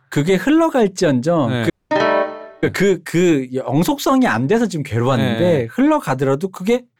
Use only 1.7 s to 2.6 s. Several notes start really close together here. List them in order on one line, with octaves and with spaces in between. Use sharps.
D#4 G3 A3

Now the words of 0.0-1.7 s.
그게 흘러갈지언정 네.